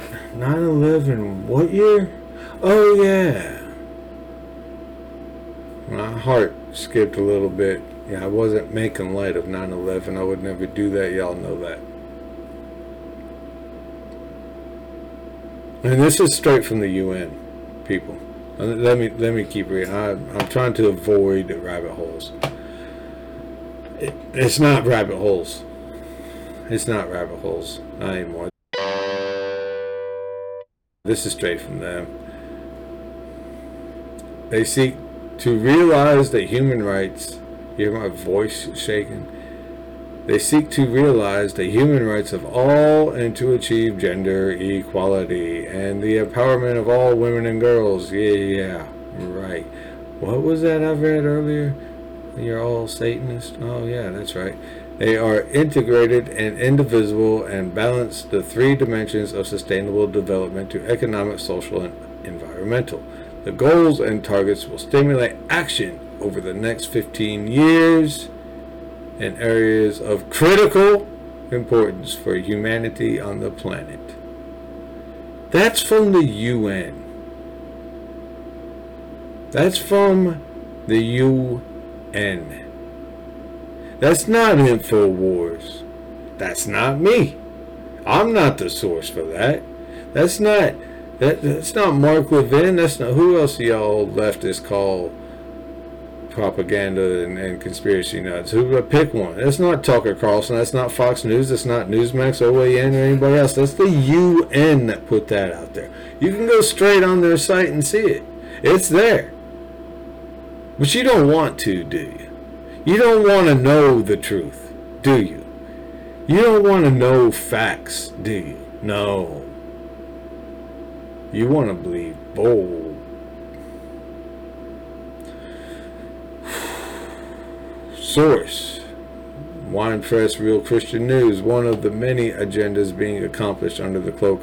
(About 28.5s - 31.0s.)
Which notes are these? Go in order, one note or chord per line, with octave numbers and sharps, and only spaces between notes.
B4 D5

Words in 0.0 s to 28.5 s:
9/11. What year? Oh yeah. My heart skipped a little bit. Yeah, I wasn't making light of 9/11. I would never do that. Y'all know that. And this is straight from the UN, people. Let me let me keep reading. I, I'm trying to avoid rabbit holes. It, it's not rabbit holes. It's not rabbit holes anymore.